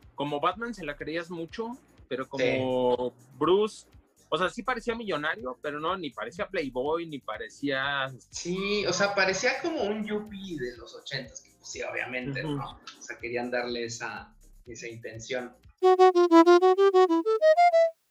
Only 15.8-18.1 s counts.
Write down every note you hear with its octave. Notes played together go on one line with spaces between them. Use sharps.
F#4
F#4
F4
E4
F4
F#4
G4
F#4
E4
A4
D#5
F5
E5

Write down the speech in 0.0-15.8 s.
como Batman se la creías mucho, pero como Bruce, o sea, sí parecía millonario, pero no, ni parecía Playboy, ni parecía... Sí, o sea, parecía como un yuppie de los ochentas, que pues sí, obviamente, ¿no? O sea, querían darle esa, esa intención.